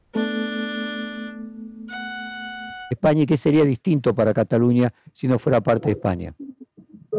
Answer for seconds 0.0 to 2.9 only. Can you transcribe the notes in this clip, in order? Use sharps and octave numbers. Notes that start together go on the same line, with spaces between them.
A3 B3 D4 A4
F#5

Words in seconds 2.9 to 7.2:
España y qué sería distinto para Cataluña si no fuera parte de España.